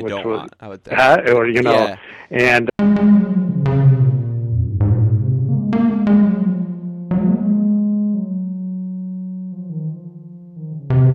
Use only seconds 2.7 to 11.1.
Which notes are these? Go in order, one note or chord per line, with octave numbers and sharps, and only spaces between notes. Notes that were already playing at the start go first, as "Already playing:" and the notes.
G#3
G#3
F#3
F3
C#3
C#3
C3
A#2
F2
F#2
G#2
G#2
A#2
G#2
C3
C#3
A#3
G#3
A#3
G#3
G#3
F#3
F3
F#3
G#3
A#3
G#3
F#3
F3
D#3
F3
D#3
C#3
C3